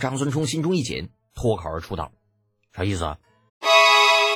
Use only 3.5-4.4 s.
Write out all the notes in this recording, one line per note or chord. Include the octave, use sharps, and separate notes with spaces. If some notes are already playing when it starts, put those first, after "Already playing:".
G#4 E5 B5 C#6 D#6